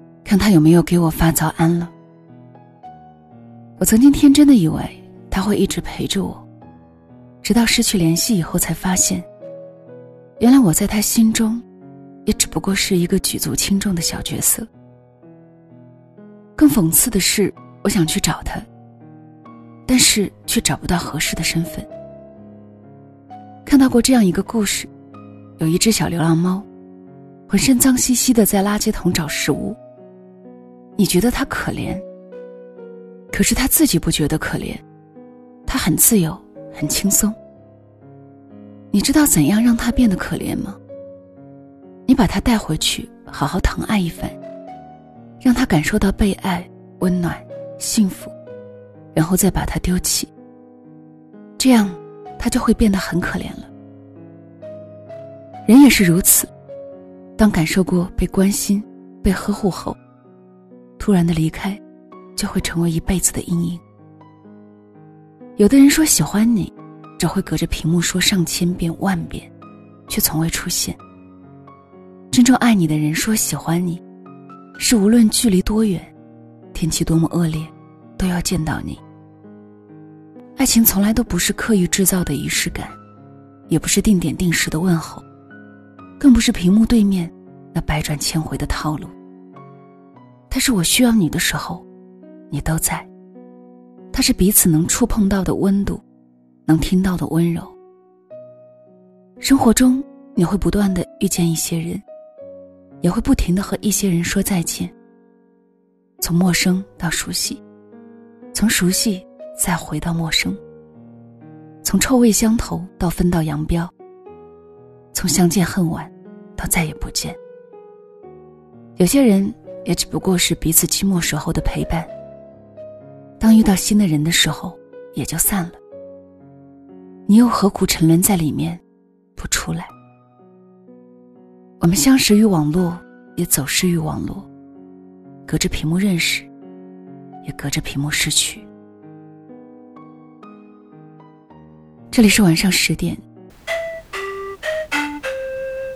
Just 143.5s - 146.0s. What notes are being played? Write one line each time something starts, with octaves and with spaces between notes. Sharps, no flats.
E5
G4
D#5
D4
C5